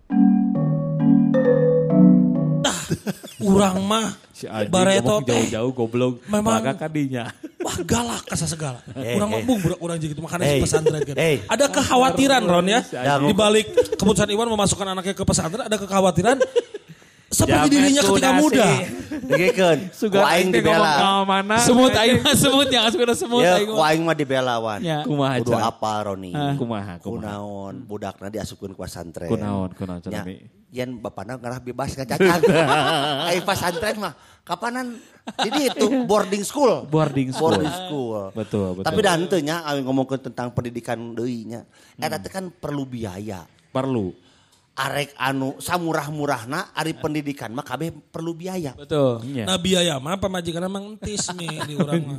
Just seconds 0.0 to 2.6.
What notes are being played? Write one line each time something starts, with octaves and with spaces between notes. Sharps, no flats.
G3 A#3 C#4
D#3
G3 A#3 C#4
C5
D#3 B4
F#3 B3 D4
D#3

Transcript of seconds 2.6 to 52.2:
Tah, urang mah Si bareto jauh-jauh goblok. Memang- kadinya. Wah galak asa segala. Eh, Urang mah eh. bung budak urang gitu makanya si pesantren kan. eh. Ada kekhawatiran Ron ya. anjing. Di balik keputusan Iwan memasukkan anaknya ke pesantren ada kekhawatiran seperti dirinya ketika muda. Suga ku aing dibela. Semut aing mah semut yang asup semut Ya, aing ku mah. aing mah dibela wan. Ya. Kumaha Kudu apa Roni? Kumaha, kumaha. Kunaon, budakna diasupkeun ku pesantren. Kunaon, kunaon, Ami? Yen bapana ngarah bebas ngacacak. Aing pesantren mah kapanan jadi itu boarding school. Boarding school. Boarding school. Betul, betul. Tapi dan teu nya aing ngomongkeun tentang pendidikan deui nya. Eta teh kan perlu biaya. Perlu. Arek anu samurah-murahna ari pendidikan mah kabeh perlu biaya. Betul. Iya. Nah biaya mah pemajikan emang entis mi di urang mah.